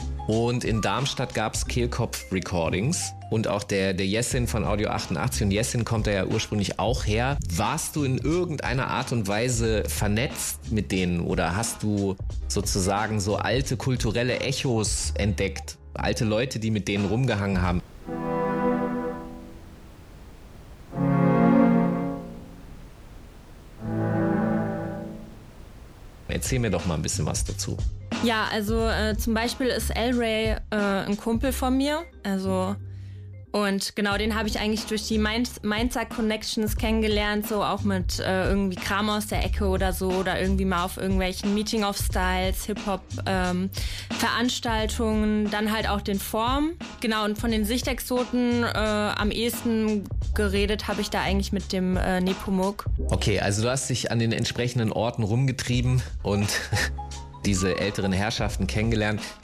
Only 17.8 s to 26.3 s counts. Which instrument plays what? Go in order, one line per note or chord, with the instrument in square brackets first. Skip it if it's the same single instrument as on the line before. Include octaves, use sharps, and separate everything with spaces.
[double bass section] E3 G3 B3
C#3 F3 A#3 C#4
A2 E3 G3